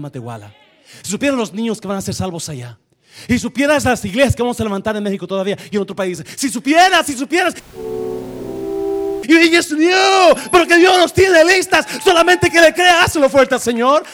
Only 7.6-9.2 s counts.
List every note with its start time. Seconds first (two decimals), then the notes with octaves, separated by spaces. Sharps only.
7.74 B2 F#3 A3 C4 F#4 A4
8.37 E4 G4